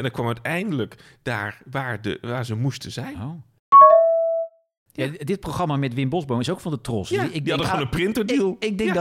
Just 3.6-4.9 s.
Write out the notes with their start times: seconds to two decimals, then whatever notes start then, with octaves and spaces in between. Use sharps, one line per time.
3.72 C#6
3.81 D#5
3.90 E5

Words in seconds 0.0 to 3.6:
En dan kwam uiteindelijk daar waar, de, waar ze moesten zijn. Oh.